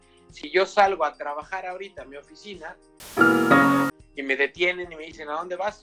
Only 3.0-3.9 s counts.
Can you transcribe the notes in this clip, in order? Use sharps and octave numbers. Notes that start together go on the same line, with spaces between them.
E1 E3 A#3 F6
F#1 C#3 C#4 D#6 A#6